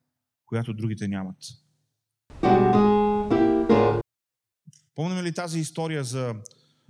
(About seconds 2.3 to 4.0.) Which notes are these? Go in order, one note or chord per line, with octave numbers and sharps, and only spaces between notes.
B2 G3 G#3 D4 F#4 G4
G#3 G#4
A#3 E4 G4
A2 D3 D4 F4 G#4 A#4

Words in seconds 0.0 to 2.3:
която другите нямат.